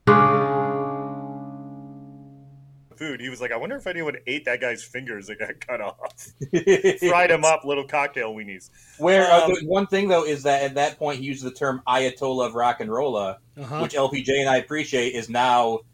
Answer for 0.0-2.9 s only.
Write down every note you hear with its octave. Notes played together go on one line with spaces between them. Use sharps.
C#3 G#3 C#4 D4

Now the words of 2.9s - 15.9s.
food. He was like I wonder if anyone ate that guy's fingers that got cut off. Fried him up, little cocktail weenies. Where uh, Um, the one thing though is that at that point he used the term Ayatollah of rock and rolla, Uh-huh. which LPJ and I appreciate is now